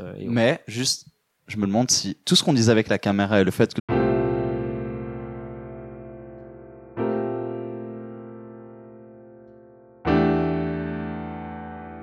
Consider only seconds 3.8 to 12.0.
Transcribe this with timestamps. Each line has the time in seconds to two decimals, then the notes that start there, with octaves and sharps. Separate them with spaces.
3.89 C2 A#2 A3 C4 G4
6.97 A#2 A3 C4 G4 A#4
10.05 E2 E3 A3 D4 G4